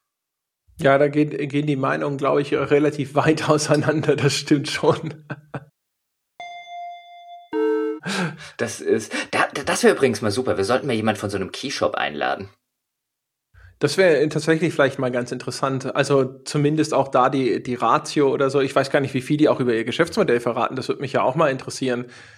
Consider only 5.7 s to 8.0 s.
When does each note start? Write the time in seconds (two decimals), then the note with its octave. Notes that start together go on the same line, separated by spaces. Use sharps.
6.40 F5
7.53 D#4 A4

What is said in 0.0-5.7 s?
Ja, da gehen, gehen die Meinungen, glaube ich, relativ weit auseinander. Das stimmt schon.